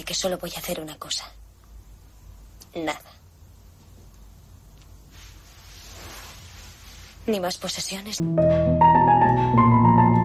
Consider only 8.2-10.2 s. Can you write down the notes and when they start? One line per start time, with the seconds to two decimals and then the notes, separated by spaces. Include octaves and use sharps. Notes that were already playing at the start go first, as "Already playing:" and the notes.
Already playing: E3
8.38 E1 D#5
8.66 E2
8.81 A#5
8.95 B2 A5
9.08 G#5
9.21 B1 A5
9.53 A#2 C6
9.71 B5
9.82 F3 A#5
9.98 A5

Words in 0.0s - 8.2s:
que solo voy a hacer una cosa. Nada. Ni más posesiones,